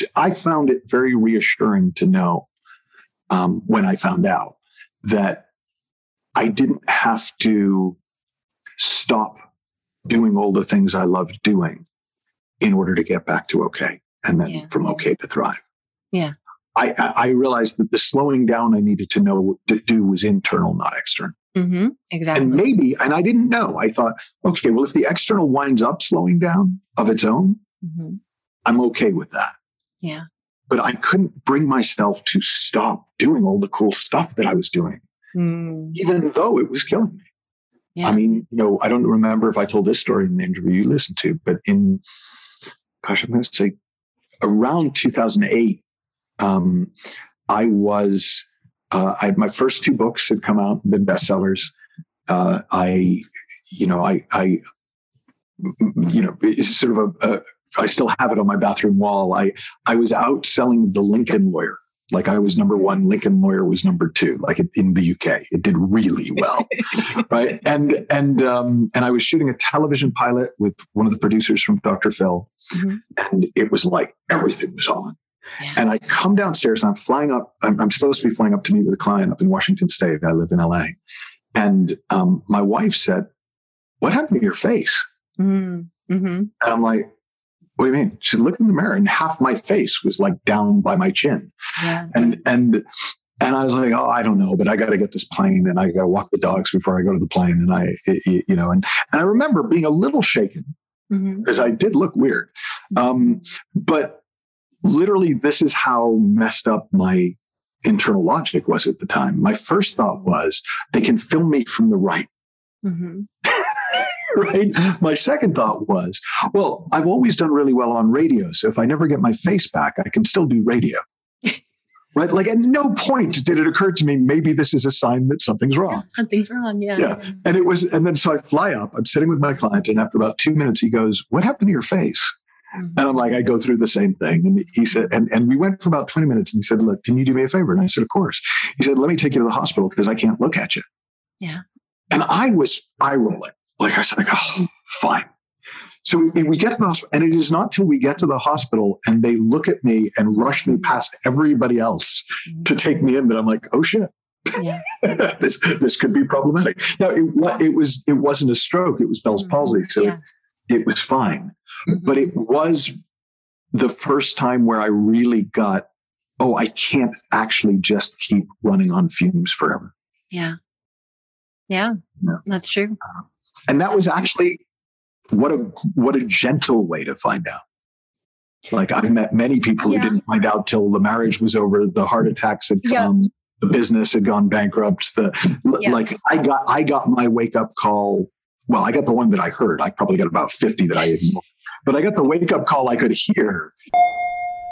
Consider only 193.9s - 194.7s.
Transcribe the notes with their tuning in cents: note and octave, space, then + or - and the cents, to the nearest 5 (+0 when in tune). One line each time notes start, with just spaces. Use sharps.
F5 +30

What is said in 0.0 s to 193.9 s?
To, I found it very reassuring to know um, when I found out that I didn't have to stop doing all the things I loved doing in order to get back to okay, and then yeah. from okay to thrive. Yeah. I, I realized that the slowing down I needed to know to do was internal, not external. Mm-hmm, exactly. And maybe, and I didn't know. I thought, okay, well, if the external winds up slowing down of its own, mm-hmm. I'm okay with that. Yeah. But I couldn't bring myself to stop doing all the cool stuff that I was doing, mm. even though it was killing me. Yeah. I mean, you know, I don't remember if I told this story in the interview you listened to, but in, gosh, I'm going to say around 2008, um, I was, uh, I, my first two books had come out and been bestsellers. Uh, I, you know, I, I, you know, it's sort of a, a, I still have it on my bathroom wall. I, I was out selling the Lincoln lawyer. Like I was number one, Lincoln Lawyer was number two. Like in the UK, it did really well, right? And and um, and I was shooting a television pilot with one of the producers from Dr. Phil, mm-hmm. and it was like everything was on. And I come downstairs and I'm flying up. I'm, I'm, supposed to be flying up to meet with a client up in Washington State. I live in LA. And um, my wife said, What happened to your face? Mm-hmm. And I'm like, What do you mean? She looked in the mirror and half my face was like down by my chin. Yeah. And, and, and I was like, oh, I don't know, but I got to get this plane and I got to walk the dogs before I go to the plane. And I, you know, and, and I remember being a little shaken because mm-hmm. I did look weird. Um, but literally, this is how messed up my internal logic was at the time. My first thought was they can film me from the right. Mm-hmm. right? My second thought was, well, I've always done really well on radio. So if I never get my face back, I can still do radio. right? Like at no point did it occur to me, maybe this is a sign that something's wrong. Something's wrong. Yeah. Yeah. And it was, and then so I fly up, I'm sitting with my client, and after about two minutes, he goes, What happened to your face? Mm-hmm. And I'm like, I go through the same thing. And he said, and, and we went for about 20 minutes and he said, Look, can you do me a favor? And I said, Of course. He said, Let me take you to the hospital because I can't look at you. Yeah. And I was eye rolling. Like I said, like, oh, fine. So we, get to the hospital, and it is not till we get to the hospital and they look at me and rush me past everybody else mm-hmm. to take me in that I'm like, oh shit. Yeah. this this could be problematic. Now it, it was it wasn't a stroke; it was Bell's mm-hmm. palsy, so yeah. it, it was fine. Mm-hmm. But it was the first time where I really got, oh, I can't actually just keep running on fumes forever. Yeah. Yeah. That's true. Uh, and that was actually what a what a gentle way to find out. Like I've met many people yeah. who didn't find out till the marriage was over, the heart attacks had come, yeah. the business had gone bankrupt. The yes. like I got I got my wake up call. Well, I got the one that I heard. I probably got about 50 that I ignored. But I got the wake up call I could hear